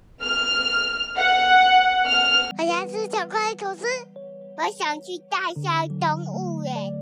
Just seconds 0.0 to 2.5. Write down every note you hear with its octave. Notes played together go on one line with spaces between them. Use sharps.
F6
F#5
F6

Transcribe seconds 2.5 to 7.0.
我想吃巧克力吐司。我想去大象动物园。